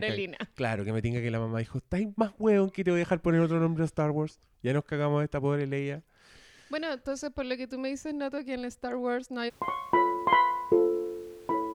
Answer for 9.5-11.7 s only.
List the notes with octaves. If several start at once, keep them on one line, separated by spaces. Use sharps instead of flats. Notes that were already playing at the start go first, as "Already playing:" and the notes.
C6
C#6
F4 A4 C#5 B5
C6
B5
F4 A4 C5
E4 A4 C#5 B5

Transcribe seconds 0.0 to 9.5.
Carolina. Claro, que me tinca que la mamá dijo, estás más hueón que te voy a dejar poner otro nombre a Star Wars. Ya nos cagamos de esta pobre Leia. Bueno, entonces por lo que tú me dices, noto que en Star Wars no hay